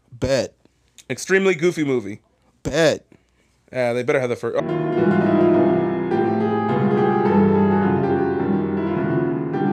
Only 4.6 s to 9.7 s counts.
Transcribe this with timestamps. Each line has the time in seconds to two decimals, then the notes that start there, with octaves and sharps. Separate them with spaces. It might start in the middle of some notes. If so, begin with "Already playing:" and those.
Already playing: D#2 D#3 F#3 E4
4.69 F4
4.92 F4
4.97 G#2 E3 G3 F#4
5.11 F4
5.21 D#4
5.26 E4
5.41 F4
5.54 C2 C3 E3
6.11 A2 F3 G4
6.40 G#4
6.68 C#2 B2 G3 F4
6.91 G#4
6.97 G4
7.25 G2 E3 G3 A4
7.54 G#4
7.71 F#4
7.82 F#2 C#3 F#3 F4
8.03 G4
8.10 F#4
8.39 F#2 D#3 G3
8.77 E4
8.87 F4
8.96 D#2 C#3 F3 F#4
9.53 D3 G3 G4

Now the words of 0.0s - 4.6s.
Bet, Extremely goofy movie. bet. Yeah, they better have the first. I